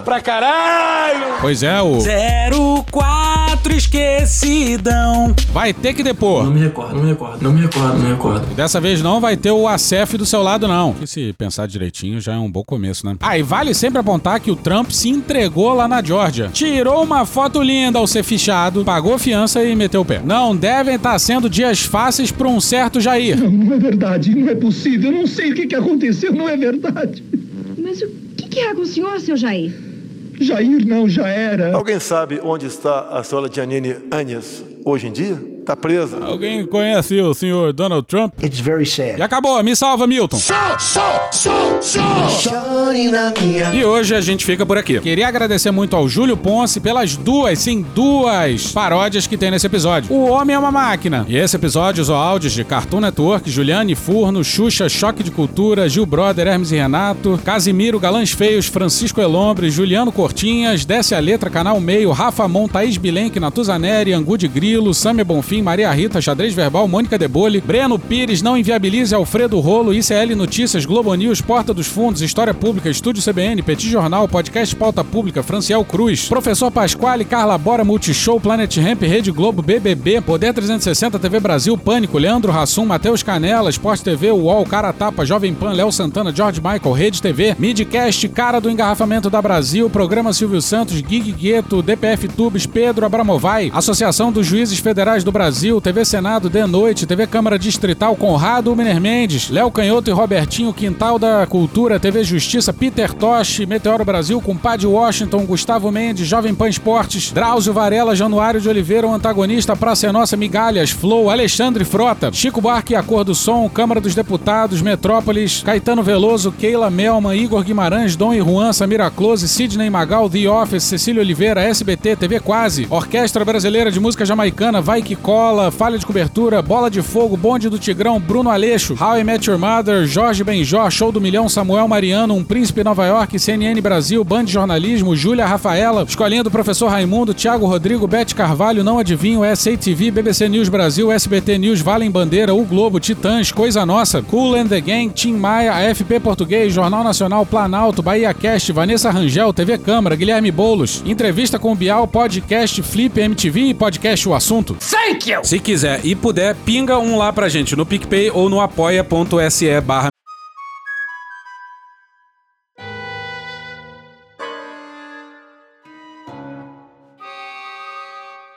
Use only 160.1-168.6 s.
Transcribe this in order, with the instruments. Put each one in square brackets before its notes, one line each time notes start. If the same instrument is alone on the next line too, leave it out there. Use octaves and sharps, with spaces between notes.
[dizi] D#6
C#6
G#6
B5
G6
B5
[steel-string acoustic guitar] D#2 G#2 G5 [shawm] B4
[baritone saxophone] D4 [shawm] G#4 [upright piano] A#4 C6 G6 [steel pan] C#5 D#5 B5
[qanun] D#4 [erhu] B5
[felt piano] C#2 [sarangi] C#4 [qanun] D4 B4
[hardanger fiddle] G4 C#5 [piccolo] D#6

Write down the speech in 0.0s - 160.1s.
Pra caralho! Pois é, o 04 esquecidão. vai ter que depor. Não me recordo, não me recordo, não me recordo, não me recordo. E dessa vez não vai ter o ACF do seu lado, não. Que se pensar direitinho já é um bom começo, né? Ah, e vale sempre apontar que o Trump se entregou lá na Georgia. Tirou uma foto linda ao ser fichado, pagou fiança e meteu o pé. Não devem estar sendo dias fáceis para um certo Jair. Não, não é verdade, não é possível. Eu não sei o que, que aconteceu, não é verdade. Mas o que, que é com o senhor, seu Jair? Jair não, já era. Alguém sabe onde está a senhora Janine Anhes hoje em dia? Tá presa. Alguém conhece o senhor Donald Trump? It's very sad. E acabou, me salva, Milton. E hoje a gente fica por aqui. Queria agradecer muito ao Júlio Ponce pelas duas, sim, duas paródias que tem nesse episódio. O Homem é uma Máquina. E esse episódio usou áudios de Cartoon Network, Juliane Furno, Xuxa, Choque de Cultura, Gil Brother, Hermes e Renato, Casimiro, Galãs Feios, Francisco Elombre, Juliano Cortinhas, Desce a Letra, Canal Meio, Rafa Mon, Thaís Bilenque, Natuzaneri, Angu de Grilo, Samia Bonfim, Maria Rita, Xadrez Verbal, Mônica Debole, Breno Pires, Não Inviabilize, Alfredo Rolo, ICL Notícias, Globo News, Porta dos Fundos, História Pública, Estúdio CBN, Petit Jornal, Podcast Pauta Pública, Franciel Cruz, Professor Pasquale, Carla Bora, Multishow, Planet Ramp, Rede Globo, BBB, Poder 360, TV Brasil, Pânico, Leandro Rassum, Matheus Canela, Esporte TV, UOL, Cara Tapa, Jovem Pan, Léo Santana, George Michael, Rede TV, Midcast, Cara do Engarrafamento da Brasil, Programa Silvio Santos, Gig Gueto, DPF Tubes, Pedro Abramovai, Associação dos Juízes Federais do Brasil, TV Senado de Noite, TV Câmara Distrital, Conrado Miner Mendes, Léo Canhoto e Robertinho, Quintal da Cultura, TV Justiça, Peter Tosh, Meteoro Brasil, Compadre Washington, Gustavo Mendes, Jovem Pan Esportes, Drauzio Varela, Januário de Oliveira, o antagonista, Praça é Nossa, Migalhas, Flow, Alexandre Frota, Chico Buarque a Cor do Som, Câmara dos Deputados, Metrópolis, Caetano Veloso, Keila Melman, Igor Guimarães, Dom e Juan, Samira Close, Sidney Magal, The Office, Cecília Oliveira, SBT, TV Quase, Orquestra Brasileira de Música Jamaicana, Vai Que Cola, Falha de Cobertura, Bola de Fogo, Bonde do Tigrão, Bruno Aleixo, How I Met Your Mother, Jorge Benjó, Show do Milhão, Samuel Mariano, Um Príncipe Nova York, CNN Brasil, Band Jornalismo, Júlia Rafaela, Escolinha do Professor Raimundo, Thiago Rodrigo, Bete Carvalho, Não Adivinho, SATV, BBC News Brasil, SBT News, Valem Bandeira, O Globo, Titãs, Coisa Nossa, Cool and the Gang, Tim Maia, AFP Português, Jornal Nacional, Planalto, Bahia Cast, Vanessa Rangel, TV Câmara, Guilherme Boulos, Entrevista com o Bial, Podcast Flip MTV e Podcast O Assunto. Thank you! Se quiser e puder, pinga um lá pra gente no PicPay ou no apoia.se barra